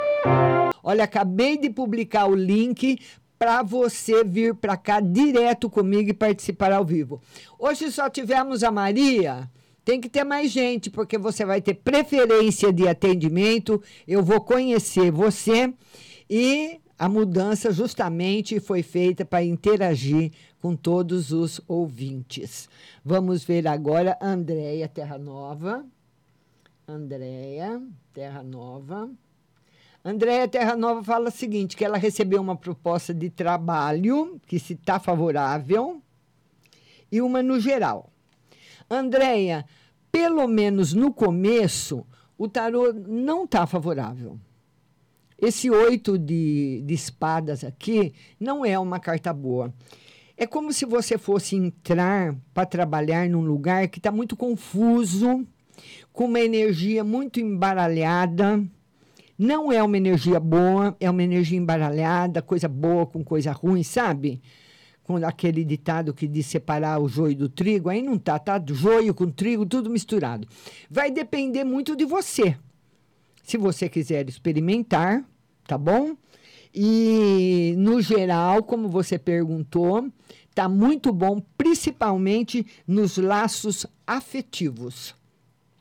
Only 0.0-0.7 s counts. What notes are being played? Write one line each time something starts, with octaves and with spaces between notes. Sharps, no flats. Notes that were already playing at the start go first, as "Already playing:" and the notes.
Already playing: D5
C3 F4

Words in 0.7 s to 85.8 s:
Olha, acabei de publicar o link para você vir para cá direto comigo e participar ao vivo. Hoje só tivemos a Maria. Tem que ter mais gente, porque você vai ter preferência de atendimento. Eu vou conhecer você e a mudança justamente foi feita para interagir com todos os ouvintes. Vamos ver agora Andréia Terra Nova. Andréia Terra Nova. Andréia Terra Nova fala o seguinte, que ela recebeu uma proposta de trabalho, que se está favorável, e uma no geral. Andréia, pelo menos no começo, o tarô não está favorável. Esse oito de, de espadas aqui não é uma carta boa. É como se você fosse entrar para trabalhar num lugar que está muito confuso, com uma energia muito embaralhada. Não é uma energia boa, é uma energia embaralhada, coisa boa com coisa ruim, sabe? Com aquele ditado que diz separar o joio do trigo, aí não tá, tá? Joio com trigo, tudo misturado. Vai depender muito de você. Se você quiser experimentar, tá bom? E no geral, como você perguntou, tá muito bom, principalmente nos laços afetivos.